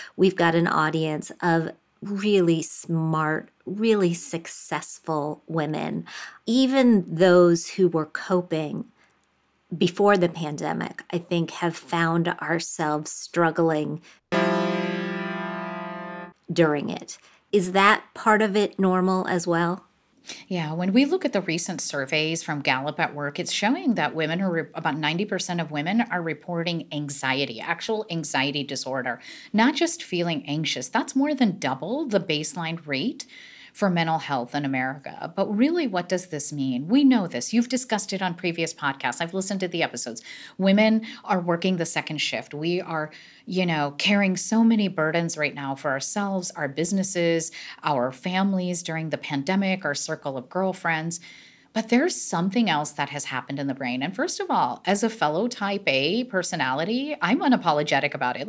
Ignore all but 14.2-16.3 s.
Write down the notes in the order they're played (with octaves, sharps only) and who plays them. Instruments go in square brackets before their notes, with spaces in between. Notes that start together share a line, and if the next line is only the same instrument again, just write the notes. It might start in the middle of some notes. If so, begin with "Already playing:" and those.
[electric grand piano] F3 G3 E4